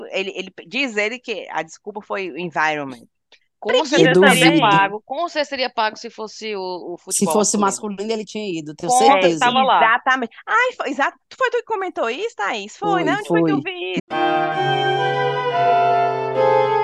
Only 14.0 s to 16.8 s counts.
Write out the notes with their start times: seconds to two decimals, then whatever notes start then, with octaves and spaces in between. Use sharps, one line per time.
14.11 D#3 F4 G5
14.55 C#3 F#4 G5
14.98 B4 B5
15.51 C3 A4 F5
16.35 G#4 A4 C5 G#5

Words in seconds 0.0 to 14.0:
Ele, ele diz ele que a desculpa foi o environment. Com certeza seria pago. Com certeza seria pago se fosse o, o Se futebol fosse masculino. masculino, ele tinha ido, tenho Com certeza. tava lá. Exatamente. Ai, foi, exato. Foi tu que comentou isso, Thaís? Foi, Foi, né? Onde foi que eu foi. vi isso?